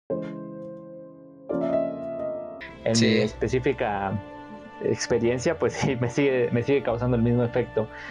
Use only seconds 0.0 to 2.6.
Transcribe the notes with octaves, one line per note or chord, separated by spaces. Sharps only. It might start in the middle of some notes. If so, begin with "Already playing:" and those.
C#3 E3 G#3 C5
C#3 F3 A#3 C#4 F4 D5
E5
D#5
E5
D#5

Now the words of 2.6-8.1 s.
en Sí. mi específica experiencia, pues sí, me sigue, me sigue causando el mismo efecto